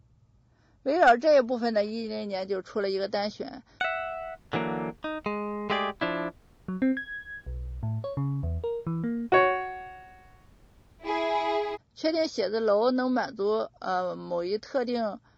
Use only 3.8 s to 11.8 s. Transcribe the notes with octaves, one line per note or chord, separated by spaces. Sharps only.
E5 F#5
D3 E3 F#3 A#3
D#4
G#3
G#3 A3 G4 G#4 D5
F3 D4 E4
F#3
C4
G#6
B1
A2
C#5
C#3
E2
A#4
E3
A#3
F#4 C#5
E4 G#4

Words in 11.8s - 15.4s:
确定写字楼能满足呃某一特定